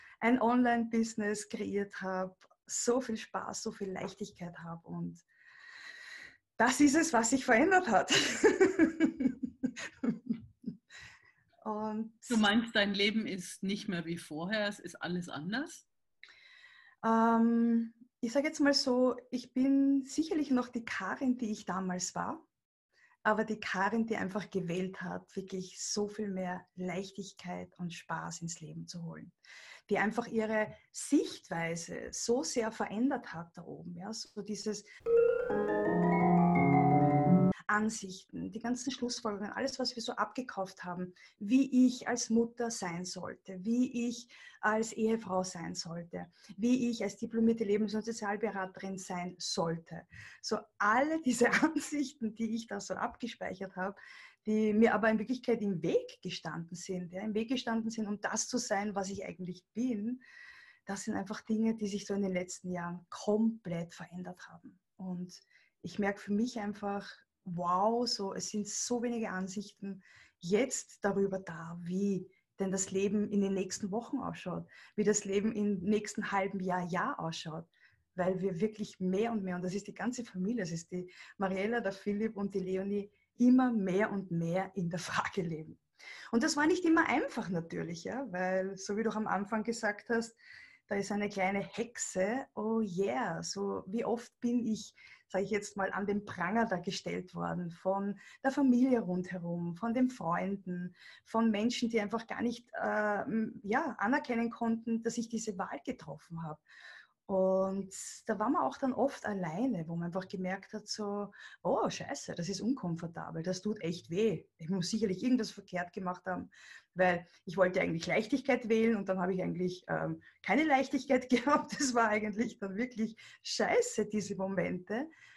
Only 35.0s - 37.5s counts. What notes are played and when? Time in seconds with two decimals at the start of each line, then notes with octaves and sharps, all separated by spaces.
35.06 A#4
35.17 B4
35.28 C5
35.39 C#5
35.50 G#3 D4 D5
35.68 D#4 D#5
35.85 F3 E4 E5
36.02 F4 F5
36.12 G5
36.20 F3 F#4 F#5
36.37 G#4 G#5
36.55 C#3 G4 G5
36.73 F#4 F#5
36.91 D3 F#5
37.01 F5
37.10 F#4 F#5
37.26 F#3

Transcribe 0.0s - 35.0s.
ein Online-Business kreiert habe, so viel Spaß, so viel Leichtigkeit habe und das ist es, was sich verändert hat. Und du meinst, dein Leben ist nicht mehr wie vorher, es ist alles anders? Ähm, ich sage jetzt mal so, ich bin sicherlich noch die Karin, die ich damals war aber die Karin, die einfach gewählt hat, wirklich so viel mehr Leichtigkeit und Spaß ins Leben zu holen, die einfach ihre Sichtweise so sehr verändert hat da oben, ja, so dieses